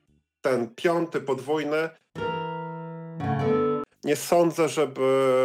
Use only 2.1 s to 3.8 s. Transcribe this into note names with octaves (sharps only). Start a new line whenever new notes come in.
E3 A#4
A2 C#3 F#5
D3 B3 A4 D5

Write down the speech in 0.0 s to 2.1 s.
ten piąty podwójny